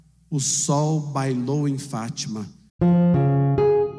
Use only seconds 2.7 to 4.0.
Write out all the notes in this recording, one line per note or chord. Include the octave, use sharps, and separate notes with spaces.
F3
C#3
G#4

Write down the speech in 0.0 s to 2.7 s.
o sol bailou em Fátima.